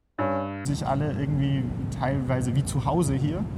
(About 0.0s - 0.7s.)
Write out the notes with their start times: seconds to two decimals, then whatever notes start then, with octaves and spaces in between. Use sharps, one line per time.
0.19 G2 C#4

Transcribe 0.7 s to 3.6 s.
sich alle irgendwie teilweise wie zu Hause hier.